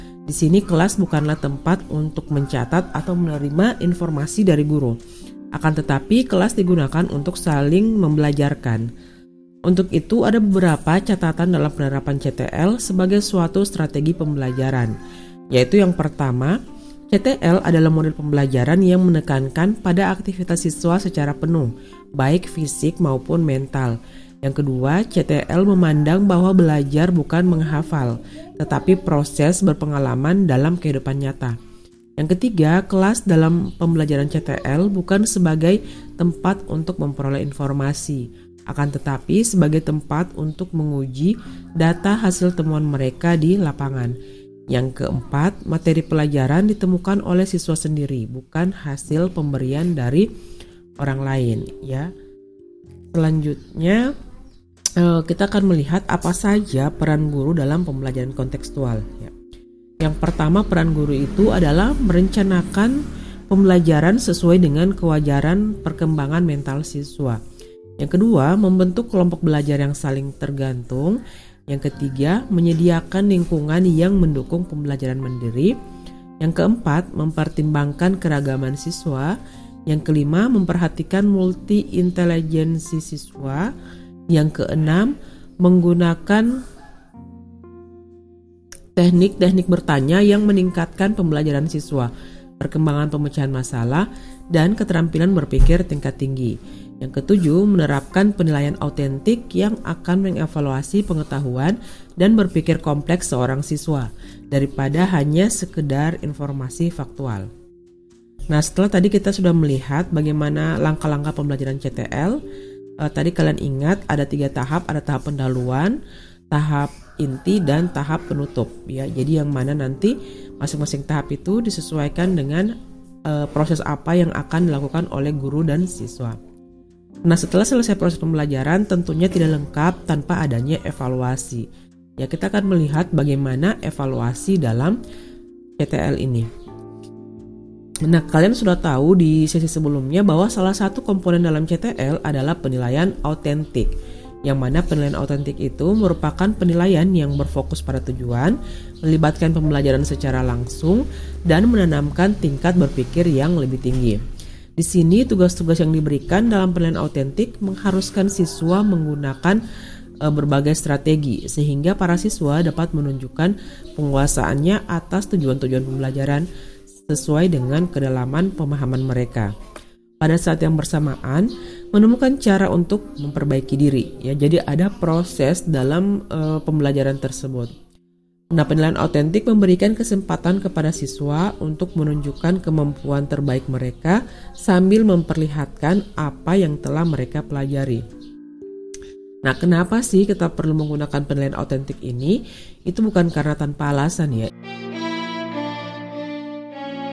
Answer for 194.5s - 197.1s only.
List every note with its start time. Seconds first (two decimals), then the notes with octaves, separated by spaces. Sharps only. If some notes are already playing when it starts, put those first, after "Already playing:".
Already playing: A#2 F3
194.64 G4
194.94 E4
195.53 D4
196.12 D4
196.72 A#2 F3 C#4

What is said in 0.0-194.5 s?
Di sini kelas bukanlah tempat untuk mencatat atau menerima informasi dari guru. Akan tetapi kelas digunakan untuk saling membelajarkan. Untuk itu ada beberapa catatan dalam penerapan CTL sebagai suatu strategi pembelajaran. Yaitu yang pertama, CTL adalah model pembelajaran yang menekankan pada aktivitas siswa secara penuh, baik fisik maupun mental yang kedua, CTL memandang bahwa belajar bukan menghafal, tetapi proses berpengalaman dalam kehidupan nyata. Yang ketiga, kelas dalam pembelajaran CTL bukan sebagai tempat untuk memperoleh informasi, akan tetapi sebagai tempat untuk menguji data hasil temuan mereka di lapangan. Yang keempat, materi pelajaran ditemukan oleh siswa sendiri, bukan hasil pemberian dari orang lain, ya. Selanjutnya, Eh, kita akan melihat apa saja peran guru dalam pembelajaran kontekstual. Ya. Yang pertama peran guru itu adalah merencanakan pembelajaran sesuai dengan kewajaran perkembangan mental siswa. Yang kedua, membentuk kelompok belajar yang saling tergantung. Yang ketiga, menyediakan lingkungan yang mendukung pembelajaran mandiri. Yang keempat, mempertimbangkan keragaman siswa. Yang kelima, memperhatikan multi intelijensi siswa. Yang keenam, menggunakan teknik-teknik bertanya yang meningkatkan pembelajaran siswa, perkembangan pemecahan masalah, dan keterampilan berpikir tingkat tinggi. Yang ketujuh, menerapkan penilaian autentik yang akan mengevaluasi pengetahuan dan berpikir kompleks seorang siswa daripada hanya sekedar informasi faktual. Nah, setelah tadi kita sudah melihat bagaimana langkah-langkah pembelajaran CTL, uh, tadi kalian ingat ada tiga tahap, ada tahap pendahuluan, tahap inti dan tahap penutup ya. Jadi yang mana nanti masing-masing tahap itu disesuaikan dengan uh, proses apa yang akan dilakukan oleh guru dan siswa. Nah, setelah selesai proses pembelajaran tentunya tidak lengkap tanpa adanya evaluasi. Ya, kita akan melihat bagaimana evaluasi dalam PTL ini. Nah, kalian sudah tahu di sesi sebelumnya bahwa salah satu komponen dalam CTL adalah penilaian autentik. Yang mana penilaian autentik itu merupakan penilaian yang berfokus pada tujuan, melibatkan pembelajaran secara langsung, dan menanamkan tingkat berpikir yang lebih tinggi. Di sini tugas-tugas yang diberikan dalam penilaian autentik mengharuskan siswa menggunakan e, berbagai strategi sehingga para siswa dapat menunjukkan penguasaannya atas tujuan-tujuan pembelajaran sesuai dengan kedalaman pemahaman mereka. Pada saat yang bersamaan, menemukan cara untuk memperbaiki diri. Ya, jadi ada proses dalam uh, pembelajaran tersebut. Nah, penilaian autentik memberikan kesempatan kepada siswa untuk menunjukkan kemampuan terbaik mereka sambil memperlihatkan apa yang telah mereka pelajari. Nah, kenapa sih kita perlu menggunakan penilaian autentik ini? Itu bukan karena tanpa alasan ya.